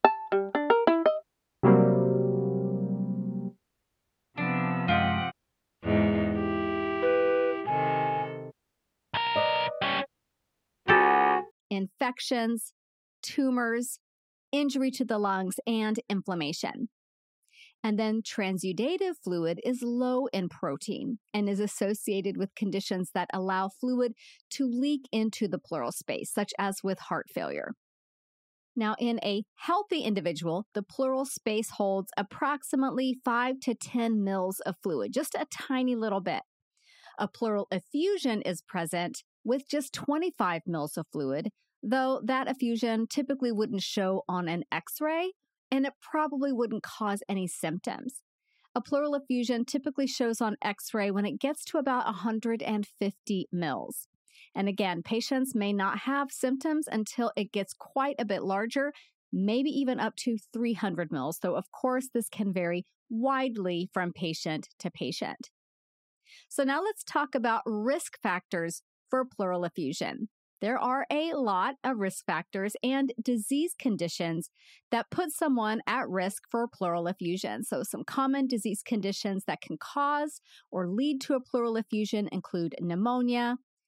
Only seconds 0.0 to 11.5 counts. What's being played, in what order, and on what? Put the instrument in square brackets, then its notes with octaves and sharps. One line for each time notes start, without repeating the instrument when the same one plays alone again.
[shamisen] A5
G3
D4
A#4
E4
D#5
[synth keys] C3 F#3 G3 A#3 C4
[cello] C3 F3 [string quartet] B3 E6 [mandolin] D4
[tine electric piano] F#2 G#3 [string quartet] C4 F#5 [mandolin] F4 G4 D#5
[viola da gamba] E2 G#2 D#4
E4 G4
[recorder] B4
[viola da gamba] C3 D#3 A4 [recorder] G#5
[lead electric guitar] B1 A#4
[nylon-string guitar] B4 D5 D#5
[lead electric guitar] G3 C#4
[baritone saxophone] C#2 [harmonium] F#4 [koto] G4 A4 [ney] G#5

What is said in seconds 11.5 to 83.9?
infections, tumors, injury to the lungs, and inflammation. And then transudative fluid is low in protein and is associated with conditions that allow fluid to leak into the pleural space, such as with heart failure. Now, in a healthy individual, the pleural space holds approximately 5 to 10 mils of fluid, just a tiny little bit. A pleural effusion is present with just 25 mils of fluid, though that effusion typically wouldn't show on an x ray and it probably wouldn't cause any symptoms. A pleural effusion typically shows on x ray when it gets to about 150 mils. And again, patients may not have symptoms until it gets quite a bit larger, maybe even up to 300 mils, though, of course, this can vary widely from patient to patient. So, now let's talk about risk factors for pleural effusion. There are a lot of risk factors and disease conditions that put someone at risk for pleural effusion. So, some common disease conditions that can cause or lead to a pleural effusion include pneumonia,